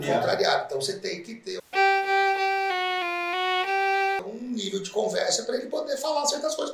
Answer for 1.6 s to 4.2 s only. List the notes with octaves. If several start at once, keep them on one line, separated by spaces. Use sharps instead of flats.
G4
G4
G4
F#4
F4
F#4
G4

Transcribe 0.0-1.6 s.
contrariado. Então você tem que ter